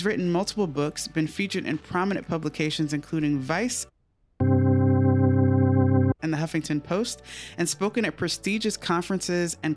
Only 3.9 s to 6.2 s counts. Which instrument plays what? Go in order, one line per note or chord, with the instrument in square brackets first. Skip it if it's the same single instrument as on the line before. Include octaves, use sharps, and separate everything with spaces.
[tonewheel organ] G2 C3 C4